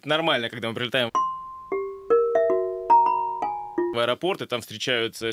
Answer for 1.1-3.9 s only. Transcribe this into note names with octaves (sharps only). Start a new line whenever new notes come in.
C6
G4
A#4
E5
F#4
A#5
B5
G#5
F4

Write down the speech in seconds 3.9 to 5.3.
в аэропорт, и там встречаются